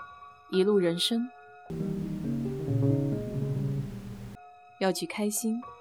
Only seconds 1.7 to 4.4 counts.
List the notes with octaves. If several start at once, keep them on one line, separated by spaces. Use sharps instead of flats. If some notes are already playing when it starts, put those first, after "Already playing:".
Already playing: E3 A#3 G4
D#3 G3
D#4
C#3 A#3
G4
D#3
A#2 C#3
C#3
D#4
B2
A#2 G#3
B2
C#3
G#3
C#3 G3